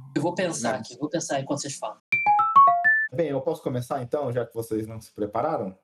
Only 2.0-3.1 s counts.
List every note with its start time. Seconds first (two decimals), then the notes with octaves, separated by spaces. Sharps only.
2.12 D7
2.26 G#5
2.39 E6
2.56 C#6
2.67 F5
2.84 A6